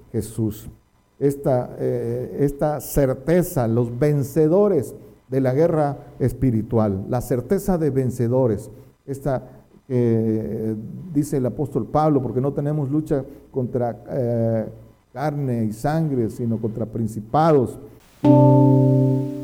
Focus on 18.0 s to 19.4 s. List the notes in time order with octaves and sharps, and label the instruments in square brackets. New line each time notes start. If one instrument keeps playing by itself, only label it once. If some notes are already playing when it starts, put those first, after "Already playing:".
[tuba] C3 [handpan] D4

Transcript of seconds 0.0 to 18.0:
Jesús. Esta, eh, esta certeza, los vencedores de la guerra espiritual, la certeza de vencedores, esta dice el apóstol Pablo, porque no tenemos lucha contra eh, carne y sangre, sino contra principados.